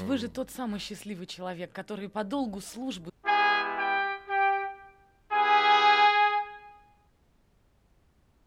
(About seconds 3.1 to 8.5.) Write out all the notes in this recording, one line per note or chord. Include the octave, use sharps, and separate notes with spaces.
G#3 B3 E4 G4 G#4 G#5
G4 G5
G4 G5
B3 E4 G4 G#4 G#5